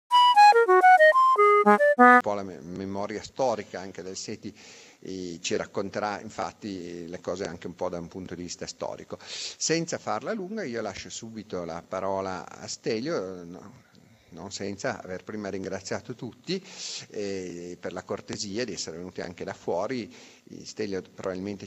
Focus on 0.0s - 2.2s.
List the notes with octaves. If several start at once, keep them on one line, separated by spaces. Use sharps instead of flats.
B5
G#5
A#4
F#4
F#5
D#5
C6
G#4
G#3
D5
B3